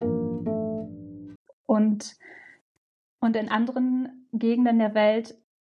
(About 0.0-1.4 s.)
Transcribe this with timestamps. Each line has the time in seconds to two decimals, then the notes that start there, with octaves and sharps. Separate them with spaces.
0.01 A1 G2 F3 A#3
0.46 A3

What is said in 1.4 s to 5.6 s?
Und, und in anderen Gegenden der Welt